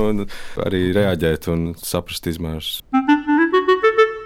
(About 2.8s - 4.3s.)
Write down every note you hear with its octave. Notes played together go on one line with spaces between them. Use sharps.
C4
D4
D4
E4
F#4
F#4
A4
A4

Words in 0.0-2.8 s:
un arī reaģēt un saprast izmērus.